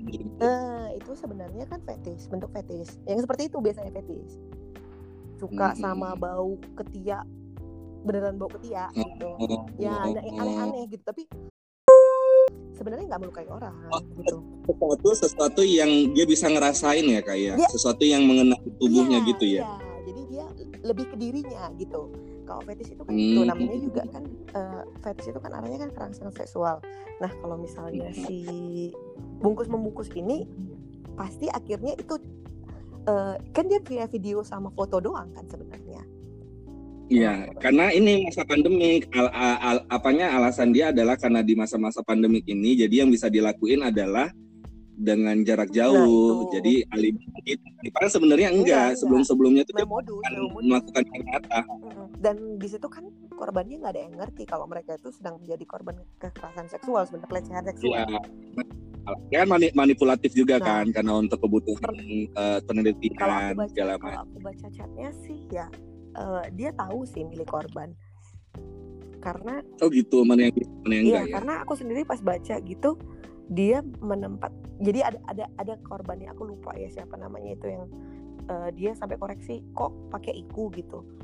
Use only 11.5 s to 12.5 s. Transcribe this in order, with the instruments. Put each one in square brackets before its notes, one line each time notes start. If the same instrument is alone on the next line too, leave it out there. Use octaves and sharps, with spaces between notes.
[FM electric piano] C5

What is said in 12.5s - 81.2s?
sebenarnya nggak melukai orang Oh, gitu. sesuatu sesuatu yang dia bisa ngerasain ya kayak Dia- sesuatu yang mengenai tubuhnya Iya, gitu ya. iya. Jadi dia lebih ke dirinya gitu. Kalau fetish itu kan Hmm. itu namanya juga kan eh, fetish itu kan arahnya kan kerangsangan seksual. Nah, kalau misalnya Hmm. si bungkus membungkus ini pasti akhirnya itu eh, kan dia via video sama foto doang kan sebenarnya. Iya, karena ini masa pandemik, al, al- al- apanya alasan dia adalah karena di masa-masa pandemik ini, jadi yang bisa dilakuin adalah dengan jarak jauh, Nah, itu. jadi alibi. Padahal sebenarnya enggak, Enggak, enggak. sebelum-sebelumnya itu modus, melakukan. Mm-mm. Dan di situ kan korbannya nggak ada yang ngerti kalau mereka itu sedang menjadi korban kekerasan seksual, sebenarnya pelecehan seksual. Iya. Dia kan mani- manipulatif juga Nah. kan, karena untuk kebutuhan eh, Kalau penelitian aku baca, segala kalau macam. aku baca chatnya sih ya eh, dia tahu sih milik korban. Karena Oh gitu, mana yang mana yang iya, enggak ya? karena aku sendiri pas baca gitu dia menempat. Jadi ada ada ada korbannya aku lupa ya siapa namanya itu yang eh, dia sampai koreksi kok pakai iku gitu.